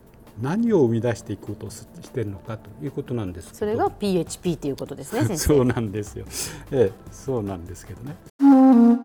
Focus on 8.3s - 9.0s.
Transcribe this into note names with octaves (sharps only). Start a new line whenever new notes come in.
C#4
C4
A#3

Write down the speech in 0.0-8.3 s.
何を生み出していこうとしているのかということなんですそれが PHP ということですね先生。そうなんですよ、ええ、そうなんですけどね。